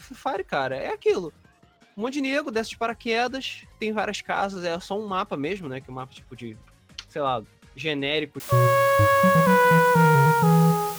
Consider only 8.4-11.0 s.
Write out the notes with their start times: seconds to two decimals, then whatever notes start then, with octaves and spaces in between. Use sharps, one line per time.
8.51 B2 C#5
8.99 G#2
9.23 F#3
9.35 E3
9.47 F#3 B4
9.71 E3
9.95 E3 A#4
10.05 D#3
10.15 C#3
10.26 D#3
10.42 E3 G#4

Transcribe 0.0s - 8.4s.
Free Fire, cara, é aquilo. Um monte de nego, desce de paraquedas, tem várias casas, é só um mapa mesmo, né? Que é um mapa tipo de, sei lá, genérico